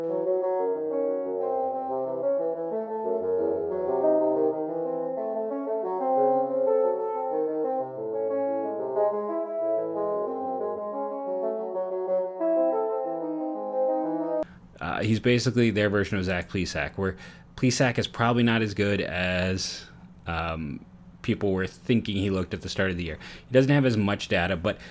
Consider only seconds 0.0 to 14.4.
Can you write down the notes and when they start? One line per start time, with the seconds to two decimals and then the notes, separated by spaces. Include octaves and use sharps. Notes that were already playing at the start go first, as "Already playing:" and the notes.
Already playing: E3
0.09 F#3
0.25 F#3
0.41 F#3
0.58 F#2
0.75 D#3
0.91 C#4
1.07 F#3
1.24 F#2
1.41 C4
1.56 E2
1.72 C4
1.89 C3
2.06 E3
2.22 C#4
2.39 E3
2.55 E3
2.71 A3
2.88 A3
3.04 F#2
3.20 F#2
3.37 E2
3.54 E2
3.70 F#3
3.86 C3
4.03 D#4
4.19 C3
4.35 D#3
4.52 D#3
4.68 E3
4.85 C4
5.01 C4
5.17 A3
5.34 A3
5.50 C#4
5.67 A3
5.83 F#3
6.00 C4
6.16 C#3
6.32 C#3
6.49 C4
6.65 A4
6.82 F#3
6.98 A4
7.14 C4
7.31 D#3
7.47 D#3
7.64 C4
7.80 C3
7.96 A2
8.12 C#4
8.29 C#4
8.46 A2
8.62 G#3
8.78 C3
8.95 G#3
9.11 G#3
9.28 E4
9.44 E4
9.60 A2
9.77 E3
9.93 G#3
10.10 F#2
10.26 C4
10.43 F#2
10.59 G#3
10.76 G#3
10.92 C#4
11.08 C#4
11.25 F#3
11.41 A3
11.57 F#3
11.74 F#3
11.90 F#3
12.07 F#3
12.23 F#3
12.40 E4
12.56 C4
12.72 A4
12.89 C4
13.05 E3
13.22 D#4
13.38 C4
13.55 G#3
13.71 C4
13.87 D#4
14.04 E3
14.20 D#4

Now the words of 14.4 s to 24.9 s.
Uh, he's basically their version of Zach Plesac, where Plesac is probably not as good as um, people were thinking he looked at the start of the year. He doesn't have as much data, but